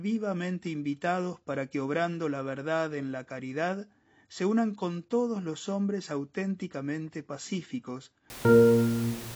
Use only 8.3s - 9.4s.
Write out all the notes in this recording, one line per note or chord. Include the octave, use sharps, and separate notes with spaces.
A#2 A#4